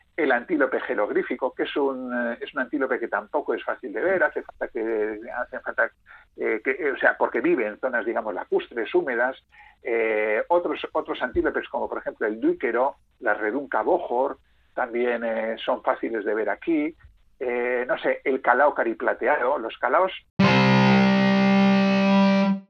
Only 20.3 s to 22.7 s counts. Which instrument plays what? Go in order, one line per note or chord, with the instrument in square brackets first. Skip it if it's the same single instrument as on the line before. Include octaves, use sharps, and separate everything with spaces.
[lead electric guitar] G3 C5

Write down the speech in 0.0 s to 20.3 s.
el antílope gelogrífico, que es un, eh, es un antílope que tampoco es fácil de ver, hace falta que, hace falta, eh, que o sea, porque vive en zonas, digamos, lacustres, húmedas, eh, otros, otros antílopes, como por ejemplo el duíquero, la redunca bojor, también son fáciles de ver aquí, no sé, el calao cariplateado, los calaos